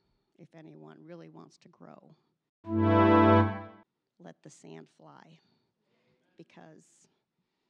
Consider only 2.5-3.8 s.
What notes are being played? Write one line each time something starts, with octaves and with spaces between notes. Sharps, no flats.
G2 A3 E4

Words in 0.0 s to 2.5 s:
if anyone really wants to grow.